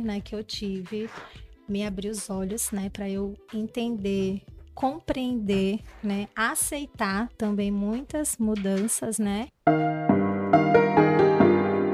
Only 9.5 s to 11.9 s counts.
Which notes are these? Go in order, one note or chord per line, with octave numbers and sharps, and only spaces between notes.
D#3 F5
G2
D#3 F5
A#4
D#3 G#4
G4
G2 F4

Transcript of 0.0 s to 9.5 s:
né, que eu tive me abriu os olhos, né, para eu entender, compreender, né, aceitar também muitas mudanças, né?